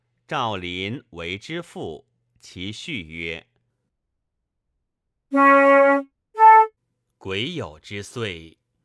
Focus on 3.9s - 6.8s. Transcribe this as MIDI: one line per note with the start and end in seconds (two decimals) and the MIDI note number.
5.32 5.96 61
6.36 6.61 69